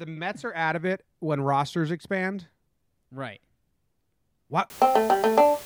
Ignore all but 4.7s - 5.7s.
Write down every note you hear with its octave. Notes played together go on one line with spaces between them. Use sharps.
C4
A3
G3
A3
D4